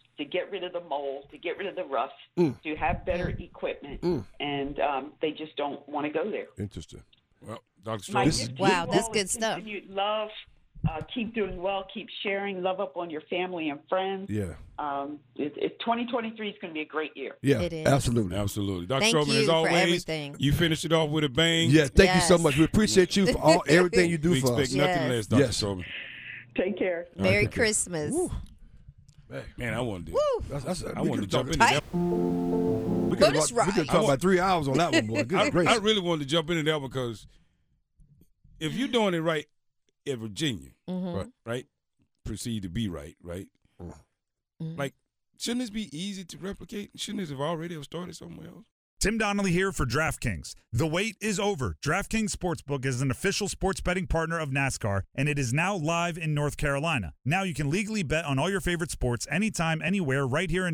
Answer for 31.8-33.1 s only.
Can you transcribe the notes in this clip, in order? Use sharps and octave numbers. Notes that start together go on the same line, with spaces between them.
F3
A3 C4
F3
A3 C4
A2
F3 G#3 C4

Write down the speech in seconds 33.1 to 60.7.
We could us talk- we could right. talk about three hours on that one, boy. I, Good. I really wanted to jump into that because if you're doing it right in Virginia, Mhm. Right. right, proceed to be right, right, Mhm. like shouldn't this be easy to replicate? Shouldn't this have already have started somewhere else? Tim Donnelly here for DraftKings. The wait is over. DraftKings Sportsbook is an official sports betting partner of NASCAR, and it is now live in North Carolina. Now you can legally bet on all your favorite sports anytime, anywhere, right here in